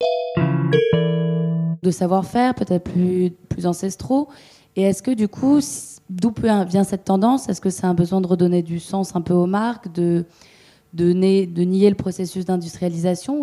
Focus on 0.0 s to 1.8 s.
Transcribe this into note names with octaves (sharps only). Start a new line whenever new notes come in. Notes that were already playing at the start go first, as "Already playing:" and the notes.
B4 E5 F5
C#3 E3 F3
A4 A#4 G#6
E3 D5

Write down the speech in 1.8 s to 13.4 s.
de savoir-faire, peut-être plus, plus ancestraux? Et est-ce que du coup, d'où vient cette tendance? Est-ce que c'est un besoin de redonner du sens un peu aux marques, de, nier le processus d'industrialisation,